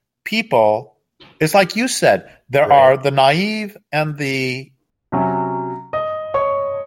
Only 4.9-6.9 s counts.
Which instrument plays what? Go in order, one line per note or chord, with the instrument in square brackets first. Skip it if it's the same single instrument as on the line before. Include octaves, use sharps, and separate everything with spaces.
[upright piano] C3 F#3 C#4 F#4
[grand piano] D#5 D#6
C#5 C#6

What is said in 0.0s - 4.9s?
people. It's like you said, there right. are the naive and the